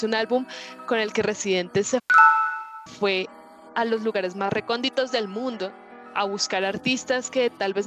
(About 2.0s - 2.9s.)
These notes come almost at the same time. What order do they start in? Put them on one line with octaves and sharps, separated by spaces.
F#6 E6 A5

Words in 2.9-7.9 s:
fue a los lugares más recónditos del mundo a buscar artistas que tal vez